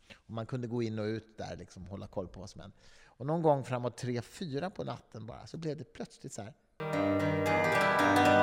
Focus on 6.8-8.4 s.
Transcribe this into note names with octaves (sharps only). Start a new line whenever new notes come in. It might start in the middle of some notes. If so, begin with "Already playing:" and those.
Already playing: D#3 G3 A#4
G2
D#3 G3
E2 G#4
G4
B2 G3
E4
G2 D#4
B3
G3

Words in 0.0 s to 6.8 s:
Och man kunde gå in och ut där liksom hålla koll på vad som hände. Och någon gång framåt tre, fyra på natten bara så blev det plötsligt så här